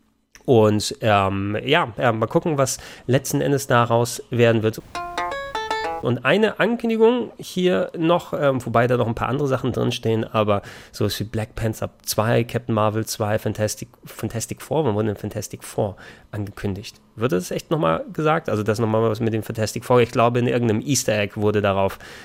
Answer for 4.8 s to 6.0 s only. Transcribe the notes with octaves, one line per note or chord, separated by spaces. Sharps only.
F4
F3
C#5
A4
A4
E3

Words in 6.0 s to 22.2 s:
Und eine Ankündigung hier noch, ähm, wobei da noch ein paar andere Sachen drinstehen, aber sowas wie Black Panther 2, Captain Marvel 2, Fantastic, Fantastic Four, wann wurde denn Fantastic Four angekündigt? Wird das echt nochmal gesagt? Also das nochmal was mit dem Fantastic Four. Ich glaube, in irgendeinem Easter Egg wurde darauf